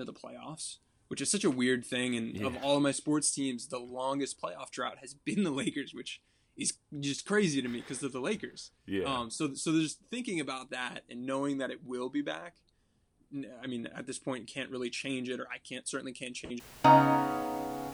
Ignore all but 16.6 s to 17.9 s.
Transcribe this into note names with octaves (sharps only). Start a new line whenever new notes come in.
C#3 B3 C#4 D#4 D#5 A#5